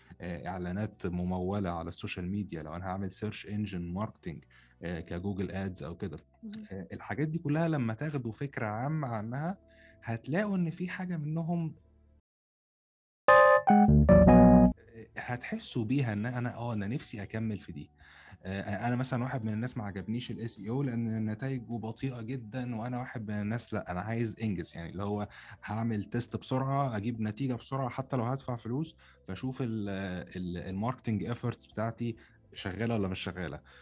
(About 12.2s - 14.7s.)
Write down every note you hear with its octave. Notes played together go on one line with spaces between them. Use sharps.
C5 D5 G#5 C6 D#6 A6
G#3 F#5 G5
D2
A1 D#2 F#3 D5
A#1 F#3 B3 D#5 G#5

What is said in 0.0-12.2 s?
آه، إعلانات ممولة على السوشيال ميديا لو أنا هعمل search engine marketing ك Google Ads أو كده. آه، الحاجات دي كلها لما تاخدوا فكرة عامة عنها هتلاقوا إن في حاجة منهم